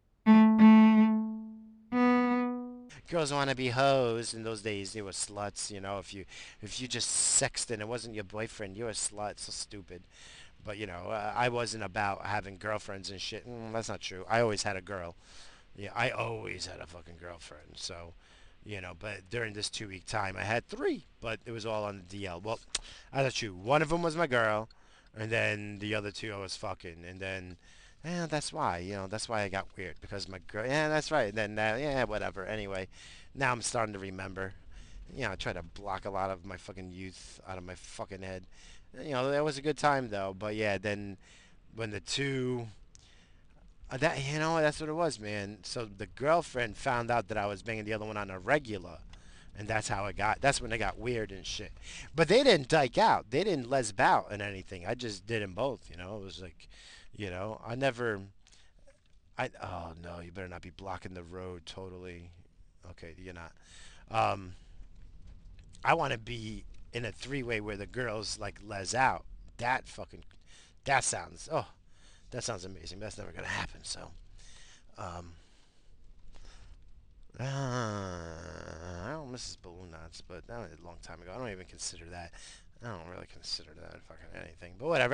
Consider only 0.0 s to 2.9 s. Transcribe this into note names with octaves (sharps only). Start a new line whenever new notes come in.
A3
A3
B3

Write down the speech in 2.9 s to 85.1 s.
girls want to be hoes. In those days, they were sluts, you know. If you if you just sexed and it wasn't your boyfriend, you're a slut. So stupid. But you know, uh, I wasn't about having girlfriends and shit. Mm, that's not true. I always had a girl. Yeah, I always had a fucking girlfriend. So, you know, but during this two week time, I had three, but it was all on the DL. Well, that's true. One of them was my girl, and then the other two I was fucking, and then. Yeah, that's why. You know, that's why I got weird because my girl. Yeah, that's right. And then, uh, yeah, whatever. Anyway, now I'm starting to remember. You know, I try to block a lot of my fucking youth out of my fucking head you know, that was a good time though. But yeah, then when the two, Uh, that you know that's what it was, man. So the girlfriend found out that I was banging the other one on a regular, and that's how it got. That's when it got weird and shit. But they didn't dyke out. They didn't lesb out and anything. I just did them both. You know, it was like, you know, I never. I oh no, you better not be blocking the road totally. Okay, you're not. Um, I want to be in a three-way where the girls like les out. That fucking, that sounds oh, that sounds amazing. That's never gonna happen. So, um, uh, I don't miss balloon knots, but that was a long time ago. I don't even consider that. I don't really consider that fucking anything, but whatever.